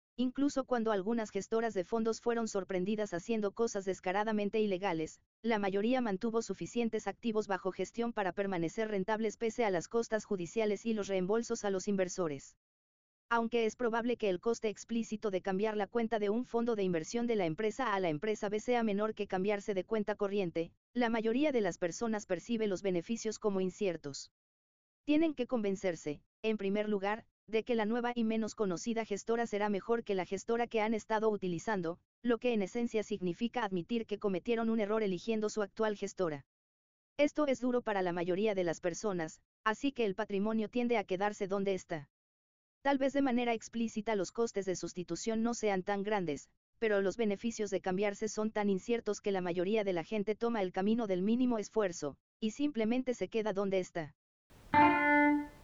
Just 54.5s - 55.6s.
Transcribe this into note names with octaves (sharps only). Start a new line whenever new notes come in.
D4
F4
D4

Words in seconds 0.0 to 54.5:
incluso cuando algunas gestoras de fondos fueron sorprendidas haciendo cosas descaradamente ilegales, la mayoría mantuvo suficientes activos bajo gestión para permanecer rentables pese a las costas judiciales y los reembolsos a los inversores. Aunque es probable que el coste explícito de cambiar la cuenta de un fondo de inversión de la empresa a la empresa B sea menor que cambiarse de cuenta corriente, la mayoría de las personas percibe los beneficios como inciertos. Tienen que convencerse, en primer lugar, de que la nueva y menos conocida gestora será mejor que la gestora que han estado utilizando, lo que en esencia significa admitir que cometieron un error eligiendo su actual gestora. Esto es duro para la mayoría de las personas, así que el patrimonio tiende a quedarse donde está. Tal vez de manera explícita los costes de sustitución no sean tan grandes, pero los beneficios de cambiarse son tan inciertos que la mayoría de la gente toma el camino del mínimo esfuerzo, y simplemente se queda donde está.